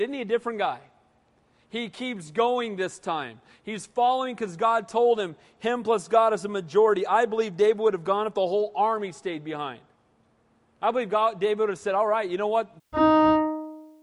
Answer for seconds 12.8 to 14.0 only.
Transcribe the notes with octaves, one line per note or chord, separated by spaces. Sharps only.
D#4